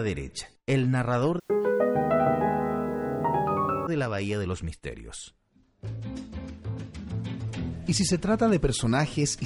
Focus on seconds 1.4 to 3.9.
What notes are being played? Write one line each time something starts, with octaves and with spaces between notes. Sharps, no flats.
G#3 G#4
G#3 B4
B3 D#5
D#2 G5
B3 E5
G5
D#2 E5
G#3 G#5
B3
B3
G#3
C#3
D#2
A#5
G3 G#5
G2 D#6
C#6
C#4 E6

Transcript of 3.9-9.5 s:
de la Bahía de los Misterios. Y si se trata de personajes y